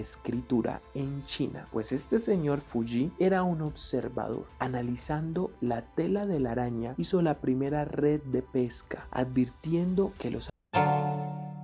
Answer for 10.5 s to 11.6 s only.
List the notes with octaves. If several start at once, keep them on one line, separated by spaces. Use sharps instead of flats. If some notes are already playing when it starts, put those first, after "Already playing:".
D3 F#3 F4 A5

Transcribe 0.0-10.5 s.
escritura en China. Pues este señor Fuji era un observador. Analizando la tela de la araña hizo la primera red de pesca, advirtiendo que los